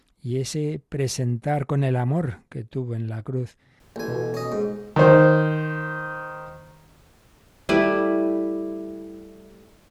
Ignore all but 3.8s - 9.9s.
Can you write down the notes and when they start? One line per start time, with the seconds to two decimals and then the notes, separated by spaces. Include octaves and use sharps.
3.96 A1 G#5
4.08 B2
4.34 C#4 D#5
4.52 G#2
4.96 D#3 C5
7.69 G3 A3 E4 B4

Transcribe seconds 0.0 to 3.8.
y ese presentar con el amor que tuvo en la cruz